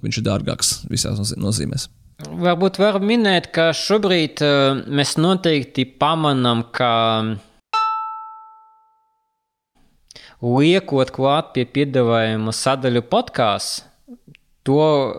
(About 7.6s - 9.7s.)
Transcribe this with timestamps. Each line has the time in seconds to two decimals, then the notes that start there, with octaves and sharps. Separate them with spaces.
7.73 A5 E6